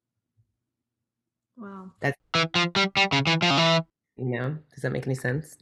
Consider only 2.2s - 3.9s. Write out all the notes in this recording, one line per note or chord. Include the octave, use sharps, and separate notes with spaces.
E3
F3
G3
G3
C#3
E3
F3
C#3
E3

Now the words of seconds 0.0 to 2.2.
Wow.